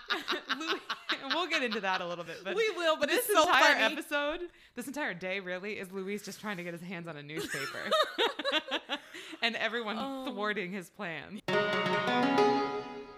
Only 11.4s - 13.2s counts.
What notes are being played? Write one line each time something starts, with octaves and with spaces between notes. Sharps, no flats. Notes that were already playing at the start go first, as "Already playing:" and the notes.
F#3
G#3
F#3
F#3
G#3
B3
C#4
G#4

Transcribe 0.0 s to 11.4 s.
Luis, we'll get into that a little bit. But We will, but this so entire episode, this entire day, really, is Luis just trying to get his hands on a newspaper, and everyone thwarting his plans.